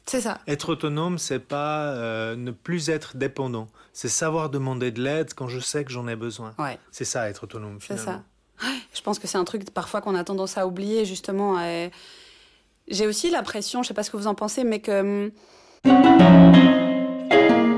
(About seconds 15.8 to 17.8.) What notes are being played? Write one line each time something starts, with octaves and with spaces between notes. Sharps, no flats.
C4 C#4 C#5 F#5
E4 F#5
F3 F#3 C#4 D#4 E4
C4 C#5 D#5
E4 G#4 C#5 D#5 F5
A#3